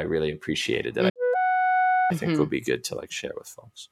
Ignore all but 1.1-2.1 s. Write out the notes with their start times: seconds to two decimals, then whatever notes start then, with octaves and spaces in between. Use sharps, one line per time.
1.18 B4
1.34 F#5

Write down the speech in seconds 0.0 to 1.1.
really appreciated that mm-hmm.